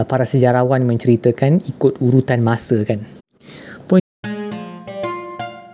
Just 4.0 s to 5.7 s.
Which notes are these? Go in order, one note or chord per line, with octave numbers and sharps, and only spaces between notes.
G#3
F3
G3
F4
F5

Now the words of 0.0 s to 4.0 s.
para sejarawan menceritakan ikut urutan masa kan. Poin